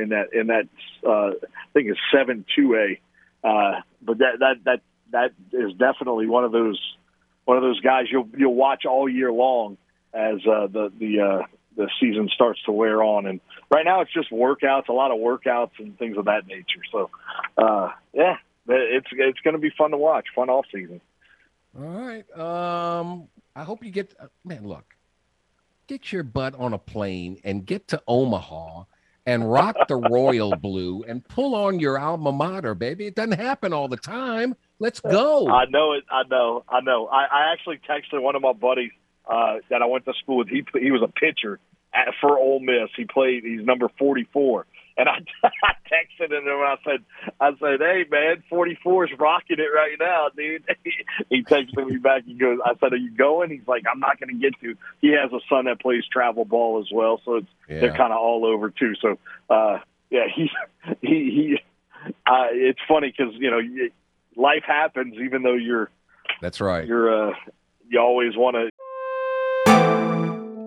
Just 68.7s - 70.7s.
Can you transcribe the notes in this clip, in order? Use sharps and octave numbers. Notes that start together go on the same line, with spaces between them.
C5
E3 A3 B3 G4 A4 D6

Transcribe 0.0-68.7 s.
in that in that uh, I think it's seven two A. Uh, but that that that that is definitely one of those one of those guys you'll you'll watch all year long as uh, the the uh, the season starts to wear on. And right now, it's just workouts, a lot of workouts and things of that nature. So, uh, yeah, it's it's going to be fun to watch, fun off season. All right. Um, I hope you get man. Look, get your butt on a plane and get to Omaha and rock the royal blue and pull on your alma mater, baby. It doesn't happen all the time. Let's go. I know it. I know. I know. I, I actually texted one of my buddies uh, that I went to school with. He he was a pitcher at, for Ole Miss. He played. He's number forty four and I, I texted him and I said, I said, hey man, 44 is rocking it right now, dude. he texted me back. He goes, I said, are you going? He's like, I'm not going to get to. He has a son that plays travel ball as well, so it's yeah. they're kind of all over too. So, uh, yeah, he he he. Uh, it's funny because you know life happens, even though you're. That's right. You're uh, you always want to